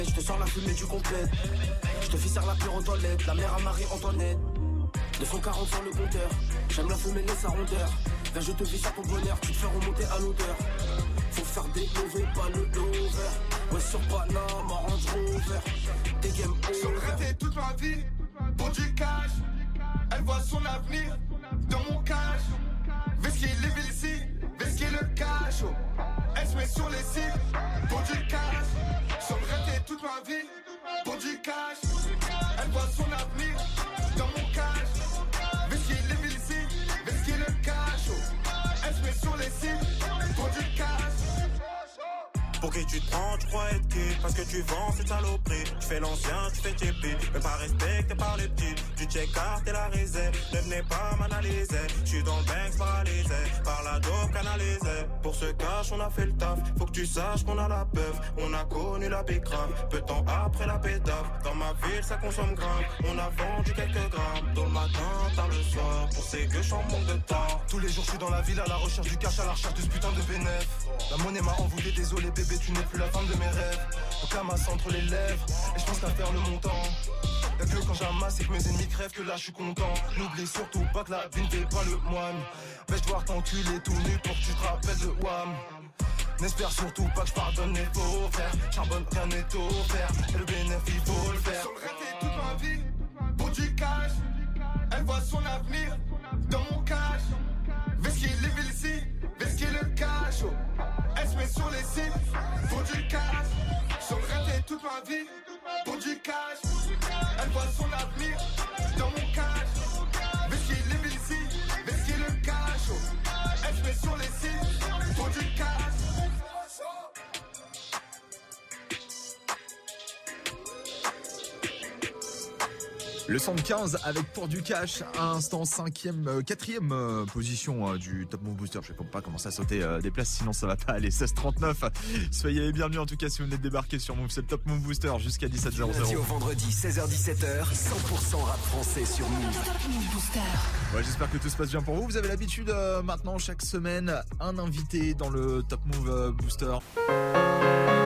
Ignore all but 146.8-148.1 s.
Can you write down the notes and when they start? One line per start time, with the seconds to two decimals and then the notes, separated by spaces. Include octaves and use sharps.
146.97 A#4
147.08 C#3 C5
147.34 F3 C#5
147.61 C#3 C5
147.87 G#3 C#5